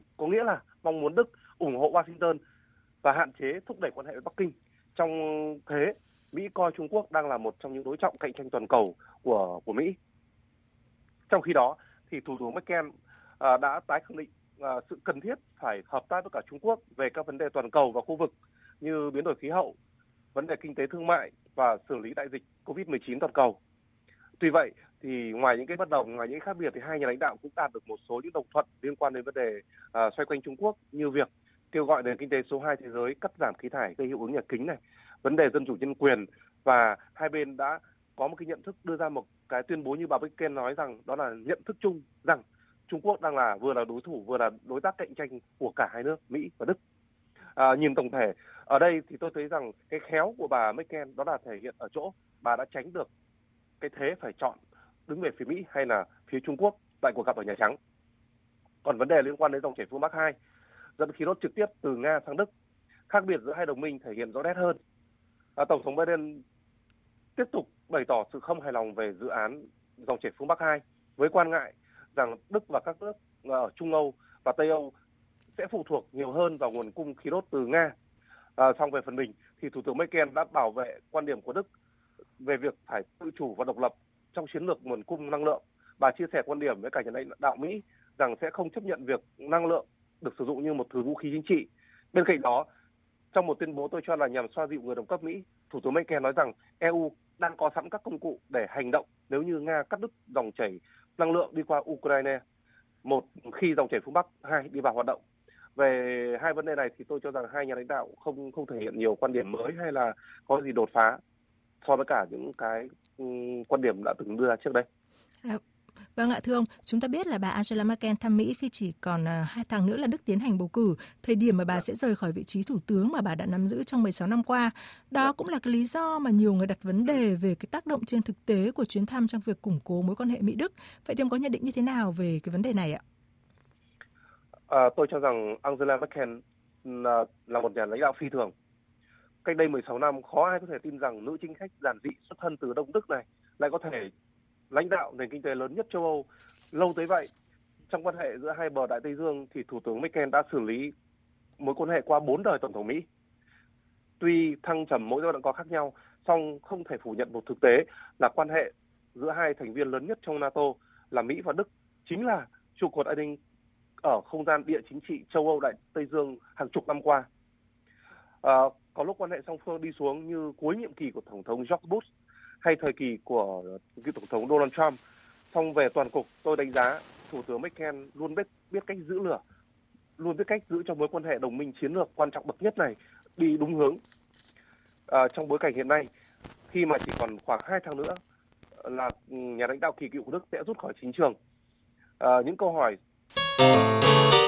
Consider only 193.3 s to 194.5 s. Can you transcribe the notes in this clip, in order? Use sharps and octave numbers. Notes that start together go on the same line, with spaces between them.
C#5
C3 D#4 F5
A2
C#3 E3 A3
G4 A#4 D5 F#5 D#6